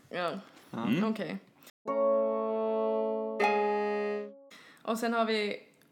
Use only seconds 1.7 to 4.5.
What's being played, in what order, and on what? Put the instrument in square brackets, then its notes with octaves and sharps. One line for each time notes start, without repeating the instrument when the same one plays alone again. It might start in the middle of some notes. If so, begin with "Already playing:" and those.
[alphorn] A3 [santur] C#4 C#5 A#5
[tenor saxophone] G#3 [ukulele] G#4 F5 G#5